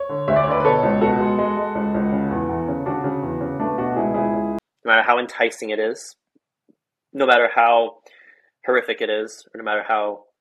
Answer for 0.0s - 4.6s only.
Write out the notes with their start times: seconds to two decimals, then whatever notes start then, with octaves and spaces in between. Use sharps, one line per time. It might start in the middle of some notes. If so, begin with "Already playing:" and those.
Already playing: C#5
0.09 D3
0.28 D2 E5
0.36 D5
0.43 C#5
0.47 D3 B4 D5
0.60 B4
0.65 B2 A4 C#5
0.83 C#2
1.01 B2 F#4 A4
1.20 G#3
1.38 G#3
1.57 G#3
1.75 C#2
1.94 C#2
2.12 C#3
2.31 E2
2.49 E2
2.68 C#3
2.86 C#3 D4 F#4
3.04 C#3
3.23 E2
3.41 C#3
3.59 A3 B3 D4
3.78 B2 D4 F#4
3.96 C#2 E4 G#4
4.14 C#2 E4 G#4
4.33 C#2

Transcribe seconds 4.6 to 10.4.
no matter how enticing it is, no matter how horrific it is, or no matter how